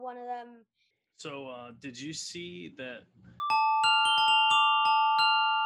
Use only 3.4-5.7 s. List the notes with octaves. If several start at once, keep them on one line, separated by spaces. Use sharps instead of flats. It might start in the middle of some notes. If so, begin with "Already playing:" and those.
Already playing: D6
A5
F6 F7
G7
A5
F7
D6 F7
A5
F6 F7